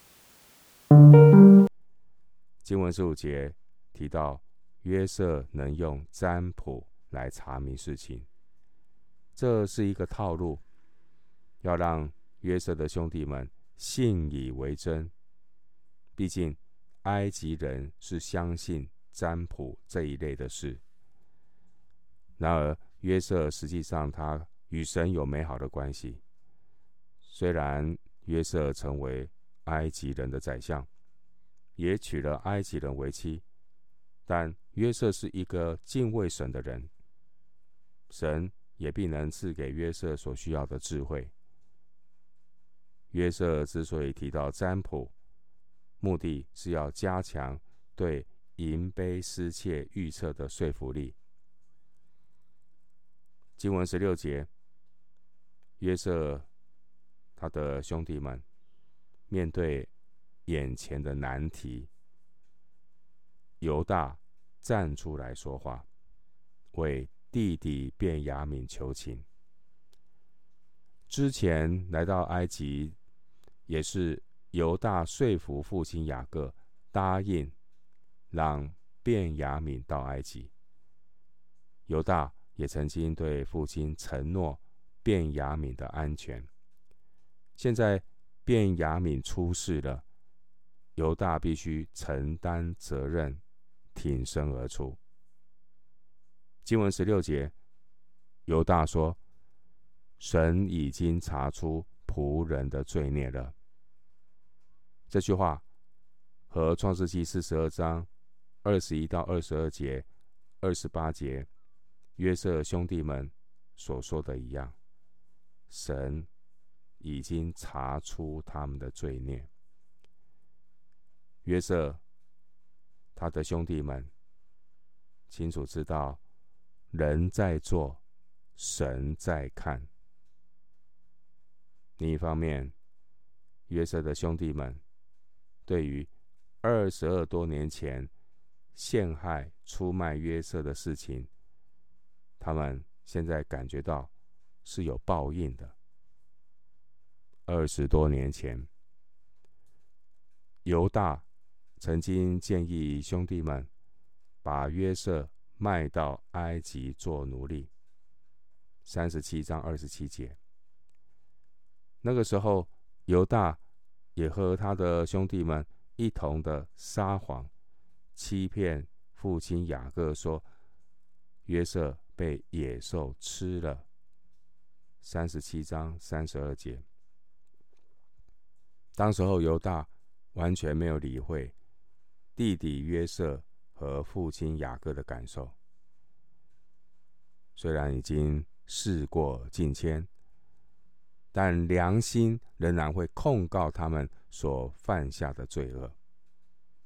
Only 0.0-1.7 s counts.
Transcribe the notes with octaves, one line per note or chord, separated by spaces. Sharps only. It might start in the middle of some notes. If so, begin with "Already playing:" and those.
D3
A#4
G3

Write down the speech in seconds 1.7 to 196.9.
经文十五节提到约瑟能用占卜来查明事情，这是一个套路，要让约瑟的兄弟们信以为真。毕竟埃及人是相信占卜这一类的事。然而约瑟实际上他与神有美好的关系，虽然。约瑟成为埃及人的宰相，也娶了埃及人为妻，但约瑟是一个敬畏神的人，神也必能赐给约瑟所需要的智慧。约瑟之所以提到占卜，目的是要加强对银杯失窃预测的说服力。经文十六节，约瑟。他的兄弟们面对眼前的难题，犹大站出来说话，为弟弟便雅悯求情。之前来到埃及，也是犹大说服父亲雅各答应让便雅悯到埃及。犹大也曾经对父亲承诺便雅悯的安全。现在便雅悯出事了，犹大必须承担责任，挺身而出。经文十六节，犹大说：“神已经查出仆人的罪孽了。”这句话和创世记四十二章二十一到二十二节、二十八节约瑟兄弟们所说的一样，神。已经查出他们的罪孽。约瑟，他的兄弟们清楚知道，人在做，神在看。另一方面，约瑟的兄弟们对于二十二多年前陷害、出卖约瑟的事情，他们现在感觉到是有报应的。二十多年前，犹大曾经建议兄弟们把约瑟卖到埃及做奴隶。三十七章二十七节。那个时候，犹大也和他的兄弟们一同的撒谎，欺骗父亲雅各说：“约瑟被野兽吃了。”三十七章三十二节。当时候犹大完全没有理会弟弟约瑟和父亲雅各的感受，虽然已经事过境迁，但良心仍然会控告他们所犯下的罪恶。